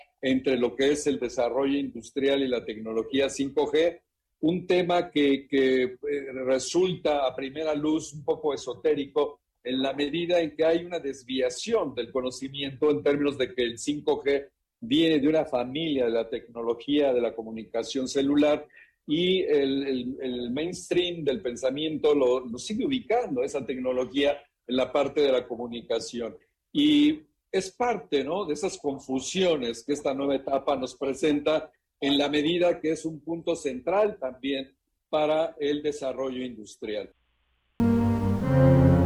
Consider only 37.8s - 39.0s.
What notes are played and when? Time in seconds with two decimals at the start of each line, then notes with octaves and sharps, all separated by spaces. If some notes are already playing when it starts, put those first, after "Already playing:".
Already playing: G2 A#3
38.42 F2 C#3 C4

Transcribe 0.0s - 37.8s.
entre lo que es el desarrollo industrial y la tecnología 5G, un tema que, eh, resulta a primera luz un poco esotérico en la medida en que hay una desviación del conocimiento en términos de que el 5G viene de una familia de la tecnología de la comunicación celular y el, mainstream del pensamiento lo sigue ubicando esa tecnología en la parte de la comunicación. Y es parte ¿no? de esas confusiones que esta nueva etapa nos presenta en la medida que es un punto central también para el desarrollo industrial.